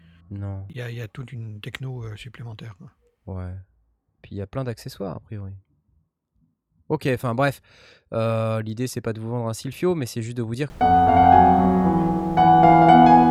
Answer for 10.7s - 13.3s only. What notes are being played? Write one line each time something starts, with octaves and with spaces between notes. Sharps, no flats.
F2 F#5
F2 F5
F#5
G5
F#3 G#5
F#3
E3
E3
E3 F#5
E3 F5
F5
B3 F#5
G#5